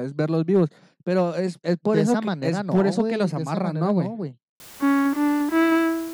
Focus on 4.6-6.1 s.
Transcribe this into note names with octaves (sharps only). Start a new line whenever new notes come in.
C#4
D4
E4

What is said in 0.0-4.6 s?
vez verlos vivos. Pero es, es por de eso esa que, manera es no, por eso que los amarran, ¿no, güey?